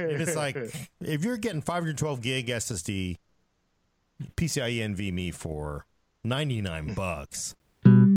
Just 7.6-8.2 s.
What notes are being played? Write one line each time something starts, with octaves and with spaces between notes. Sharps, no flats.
B2 G3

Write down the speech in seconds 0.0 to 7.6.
it is like if you're getting 512 gig SSD, PCIe NVMe for 99 bucks.